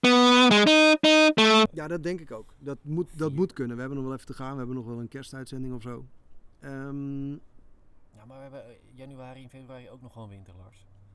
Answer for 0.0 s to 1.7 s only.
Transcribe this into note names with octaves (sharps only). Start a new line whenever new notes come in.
B3
G#3
D#4
D#4
A3